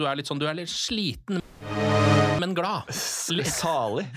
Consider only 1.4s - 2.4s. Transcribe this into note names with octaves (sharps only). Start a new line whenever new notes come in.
G#2 D3 D#5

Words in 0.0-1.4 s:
du er litt sånn, du er litt sliten,